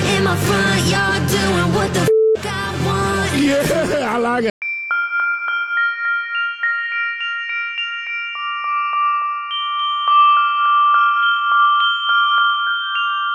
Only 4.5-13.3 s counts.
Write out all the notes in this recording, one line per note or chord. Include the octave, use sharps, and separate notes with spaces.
D7
F6
F6
F6
A#6
A#6
F7
A#6
D7
F7
D7
F7
D7
D6
D6
D6
D6
G7
G7
D6
F6
F6
F6
G7
D6
G7
F6
F6
G6
F7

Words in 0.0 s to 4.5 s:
in my front yard, doing what the f- I want. Yeah, I like it.